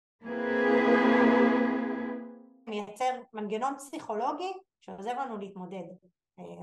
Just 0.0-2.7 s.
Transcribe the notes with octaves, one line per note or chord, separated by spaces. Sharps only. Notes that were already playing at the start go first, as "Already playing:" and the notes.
A#3 C4 E4 G#4 B4